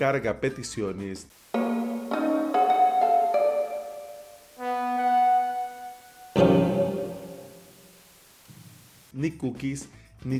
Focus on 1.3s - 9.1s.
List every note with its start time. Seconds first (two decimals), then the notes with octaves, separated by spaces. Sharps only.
1.54 A#3 B4 C#5
2.11 C#4 D#4
2.54 G#4 C#5 F#5
2.70 F#5
3.01 A4 F5
3.34 D5
4.59 B3
4.98 F#5
6.36 C2 G2 D#3 F3 C#4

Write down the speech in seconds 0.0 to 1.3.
carga peticiones